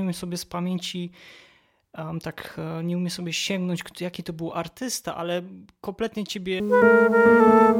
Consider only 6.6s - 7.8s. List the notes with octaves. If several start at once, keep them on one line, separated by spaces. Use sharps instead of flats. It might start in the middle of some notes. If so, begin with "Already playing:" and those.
Already playing: G#3
B4
A3 A#4
A#4
A#3
A4
A3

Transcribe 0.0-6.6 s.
umiem sobie z pamięci um, tak e, nie umiem sobie sięgnąć, jaki to był artysta, ale kompletnie ciebie